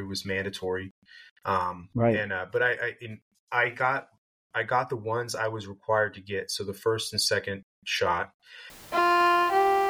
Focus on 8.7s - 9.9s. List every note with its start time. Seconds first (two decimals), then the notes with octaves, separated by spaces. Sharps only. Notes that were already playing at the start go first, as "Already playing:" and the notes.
8.93 F4
9.52 G4